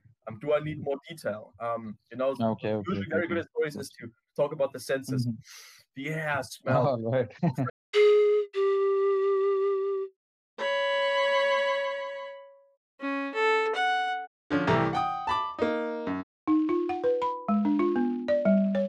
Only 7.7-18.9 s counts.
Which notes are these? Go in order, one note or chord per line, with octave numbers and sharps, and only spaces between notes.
G#4
G4
C#5 B5
C#4
A4
F#5
D3 F3 C#4
C2 E3 A3 G4 A#5
F#5 G5 D#6
A5 B5 D6
A#3 D#4
F#2
D#4
F4
F#5
B4
B5
G#3
D4
F4
B3
D5
G3
C#5